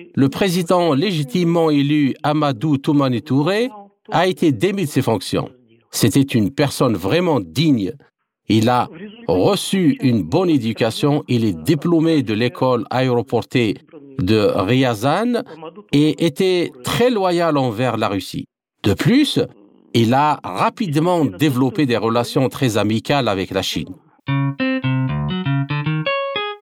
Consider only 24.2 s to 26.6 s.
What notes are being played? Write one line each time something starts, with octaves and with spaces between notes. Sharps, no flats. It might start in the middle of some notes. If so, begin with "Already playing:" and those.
C#3
C4
C3
D2
F#3
C#3
D3
D#3
C#5
G#4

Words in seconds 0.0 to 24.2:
le président légitimement élu Amadou Toumani Touré a été démis de ses fonctions. C'était une personne vraiment digne il a reçu une bonne éducation, il est diplômé de l'école aéroportée de Ryazan et était très loyal envers la Russie. De plus, il a rapidement développé des relations très amicales avec la Chine.